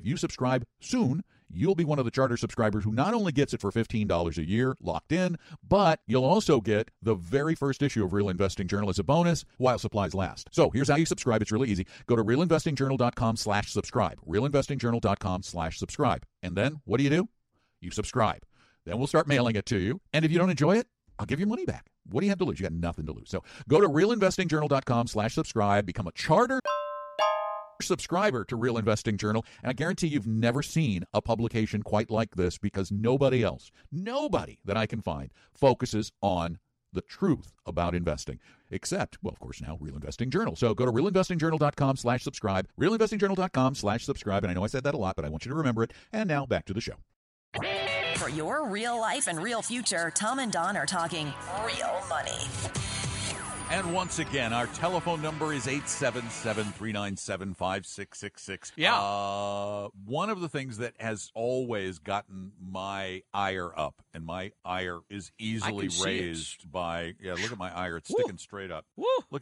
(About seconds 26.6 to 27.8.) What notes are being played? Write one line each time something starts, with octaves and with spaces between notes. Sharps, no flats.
D5 C6 E6
D#5 E5 G#5 A5 C6 D#6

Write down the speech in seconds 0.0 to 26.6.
you subscribe soon, you'll be one of the charter subscribers who not only gets it for $15 a year locked in, but you'll also get the very first issue of Real Investing Journal as a bonus while supplies last. So here's how you subscribe. It's really easy. Go to realinvestingjournal.com slash subscribe. Realinvestingjournal.com slash subscribe. And then what do you do? You subscribe. Then we'll start mailing it to you. And if you don't enjoy it, I'll give your money back. What do you have to lose? You got nothing to lose. So go to realinvestingjournal.com slash subscribe, become a charter